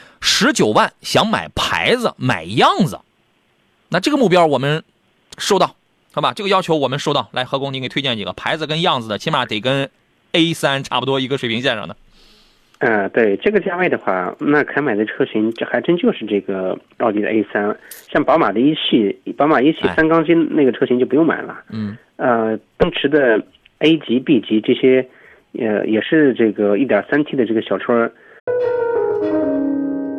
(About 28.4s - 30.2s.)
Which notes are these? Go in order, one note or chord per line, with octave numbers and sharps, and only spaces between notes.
B4
A#4
A#4
G#4
G#4
D#4
D#4
C#4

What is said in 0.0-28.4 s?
十九万想买牌子买样子，那这个目标我们收到。好吧，这个要求我们收到。来，何工，你给推荐几个牌子跟样子的，起码得跟 A 三差不多一个水平线上的。呃，对这个价位的话，那可买的车型，这还真就是这个奥迪的 A 三。像宝马的一系，宝马一系三缸机那个车型就不用买了。嗯。呃，奔驰的 A 级、B 级这些，呃，也是这个 1.3T 的这个小车，